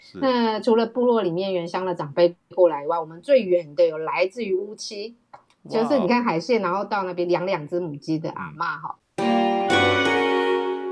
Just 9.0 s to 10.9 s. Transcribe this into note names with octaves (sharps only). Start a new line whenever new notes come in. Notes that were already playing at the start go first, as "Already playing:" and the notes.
G3 A#3 F4
G2 C#4 F#4 B4 D5 F#5 C#6
F#4 G#4 A#4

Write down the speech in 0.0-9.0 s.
那除了部落里面原乡的长辈过来以外，我们最远的有来自于乌七，就是你看海线，然后到那边养两只母鸡的阿嬷哈。